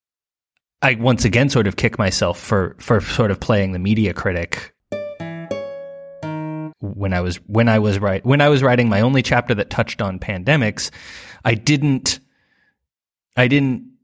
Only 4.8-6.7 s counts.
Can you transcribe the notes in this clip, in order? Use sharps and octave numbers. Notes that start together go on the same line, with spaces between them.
D5
E3
C#5
D#3